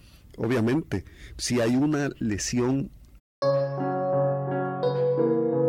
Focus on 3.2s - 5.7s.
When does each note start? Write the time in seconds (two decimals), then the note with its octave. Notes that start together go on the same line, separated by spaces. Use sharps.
3.42 C#3 C#5
3.77 F#3 C#4
4.13 C#3
4.47 F#3 C#4
4.83 C#3 B4
5.17 E3 A#3
5.53 C#3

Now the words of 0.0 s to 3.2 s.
Obviamente, si hay una lesión